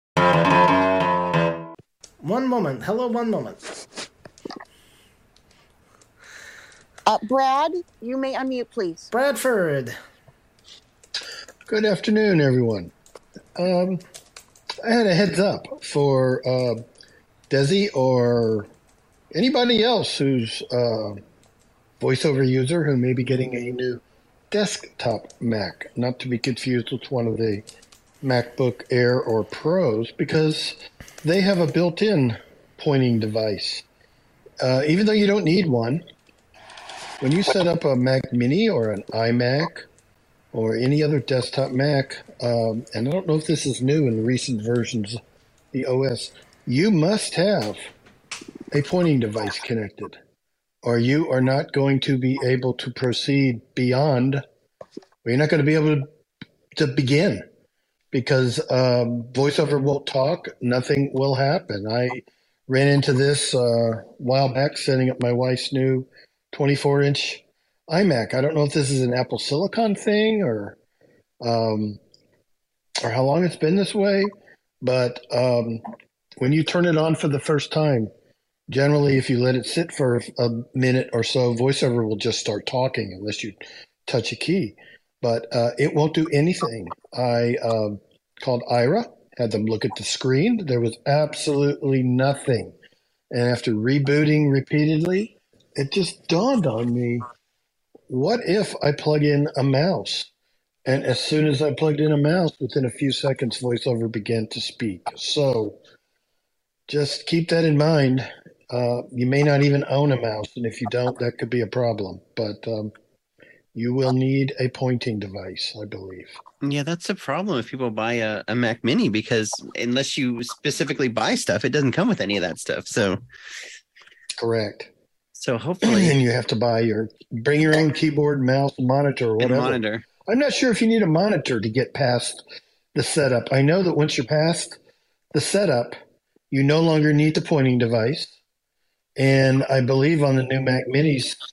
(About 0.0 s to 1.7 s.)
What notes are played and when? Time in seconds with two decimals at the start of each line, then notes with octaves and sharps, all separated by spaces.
0.17 F2
0.33 E2
0.45 F#2
0.50 F2
0.68 F#2
1.00 F2
1.34 E2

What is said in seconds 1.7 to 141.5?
One moment. Hello. One moment. Uh, Brad, you may unmute, please. Bradford. Good afternoon, everyone. Um, I had a heads up for uh, Desi or anybody else who's a voiceover user who may be getting a new desktop Mac, not to be confused with one of the MacBook Air or Pros, because they have a built in pointing device. Uh, even though you don't need one, when you set up a Mac Mini or an iMac or any other desktop Mac, um, and I don't know if this is new in recent versions, the OS, you must have a pointing device connected, or you are not going to be able to proceed beyond. You're not going to be able to, to begin because um, VoiceOver won't talk. Nothing will happen. I ran into this uh, while back setting up my wife's new 24 inch iMac. I don't know if this is an Apple Silicon thing or um, or how long it's been this way, but um, when you turn it on for the first time, generally if you let it sit for a minute or so, VoiceOver will just start talking unless you touch a key. But uh, it won't do anything. I um, called Aira, had them look at the screen. There was absolutely nothing. And after rebooting repeatedly, it just dawned on me what if I plug in a mouse? And as soon as I plugged in a mouse, within a few seconds, VoiceOver began to speak. So just keep that in mind. Uh, you may not even own a mouse, and if you don't, that could be a problem. But um, you will need a pointing device, I believe. Yeah, that's a problem if people buy a, a Mac Mini because unless you specifically buy stuff, it doesn't come with any of that stuff. So Correct. So hopefully, and you have to buy your bring your own keyboard, mouse, monitor, or whatever. monitor. I'm not sure if you need a monitor to get past the setup. I know that once you're past the setup, you no longer need the pointing device. And I believe on the new Mac Minis